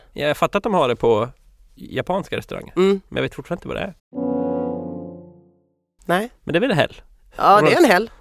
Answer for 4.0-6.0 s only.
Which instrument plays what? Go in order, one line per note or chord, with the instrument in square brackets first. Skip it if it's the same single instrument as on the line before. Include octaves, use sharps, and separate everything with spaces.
[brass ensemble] F#2 D3 F3 B3 C#4